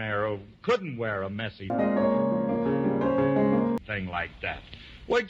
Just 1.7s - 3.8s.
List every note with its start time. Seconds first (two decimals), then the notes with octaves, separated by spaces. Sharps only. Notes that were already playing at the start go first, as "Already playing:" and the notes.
Already playing: A#2 C4 F5
1.78 G#3 D#5
1.96 A#3 C#5
2.14 C#3
2.31 F3
2.49 A#3
2.66 C#3
2.84 G3
3.01 C#4 C5
3.18 C#3
3.36 G#3
3.52 A#3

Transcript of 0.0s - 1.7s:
wear or couldn't wear a messy